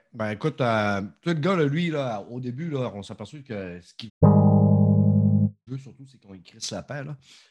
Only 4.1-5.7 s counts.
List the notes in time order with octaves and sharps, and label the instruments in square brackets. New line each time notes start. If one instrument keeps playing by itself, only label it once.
[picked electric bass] G#2 D#3 G3 G#3